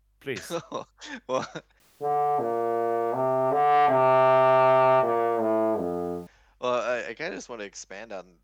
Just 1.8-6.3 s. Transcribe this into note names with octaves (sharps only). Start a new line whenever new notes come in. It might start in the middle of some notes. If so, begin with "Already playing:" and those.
D3
A#2
C3
D3
C3
A#2
A2
F2